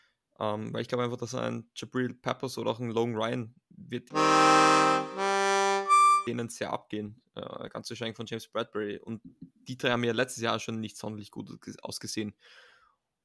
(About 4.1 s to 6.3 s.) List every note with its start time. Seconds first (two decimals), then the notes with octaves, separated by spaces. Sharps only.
4.13 D#3 G3 C4
5.14 G3
5.88 D6